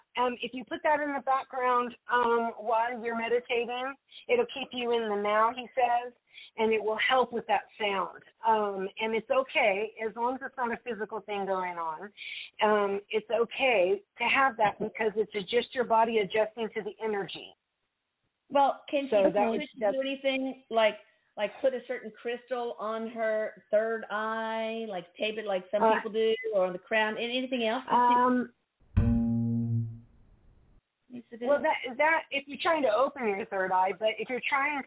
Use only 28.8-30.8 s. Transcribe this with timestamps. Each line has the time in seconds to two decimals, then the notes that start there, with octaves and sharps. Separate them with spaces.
28.97 A#2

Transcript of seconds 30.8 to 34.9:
needs to do? Well, that that if you're trying to open your third eye, but if you're trying